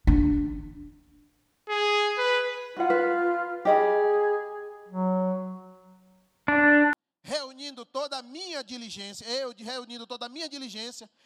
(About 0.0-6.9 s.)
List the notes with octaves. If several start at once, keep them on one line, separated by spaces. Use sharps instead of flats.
D4
G#4
B4
F4 F#4 F#5
B4
G4 G#4 D#5 B5
F#3
D4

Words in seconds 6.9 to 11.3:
reunindo toda a minha diligência, eu reunindo toda a minha diligência,